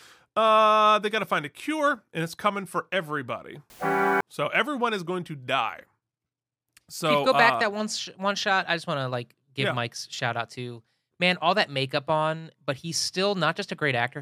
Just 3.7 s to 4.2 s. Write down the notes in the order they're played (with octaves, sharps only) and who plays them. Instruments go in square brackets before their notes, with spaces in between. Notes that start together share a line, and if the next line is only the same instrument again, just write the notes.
[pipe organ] E3 G3 C#4 G4 B4 [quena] F#5